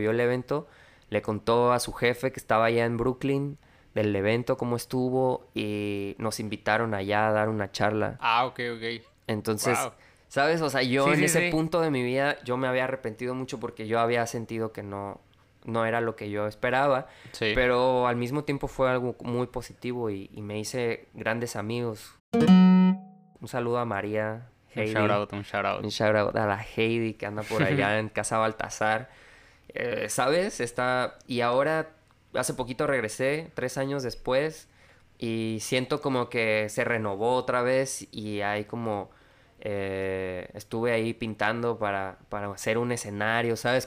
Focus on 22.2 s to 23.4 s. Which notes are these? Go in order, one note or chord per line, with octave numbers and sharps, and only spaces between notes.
A#3
D#3
F#3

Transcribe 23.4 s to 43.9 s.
Un saludo a María. Un Heidi. shout out, un shout out. Un shout out a la Heidi que anda por allá en Casa Baltasar. Eh, ¿Sabes? Está... Y ahora, hace poquito regresé, tres años después, y siento como que se renovó otra vez y hay como... eh, estuve ahí pintando para, para hacer un escenario, ¿sabes?